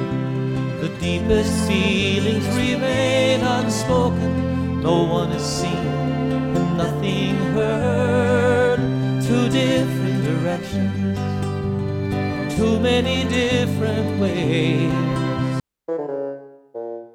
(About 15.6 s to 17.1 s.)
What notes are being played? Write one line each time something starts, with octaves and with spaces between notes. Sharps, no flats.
E3
D3
C#3
A#2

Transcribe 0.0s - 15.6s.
The deepest feelings remain unspoken. No one is seen and nothing heard. Two different directions, too many different ways.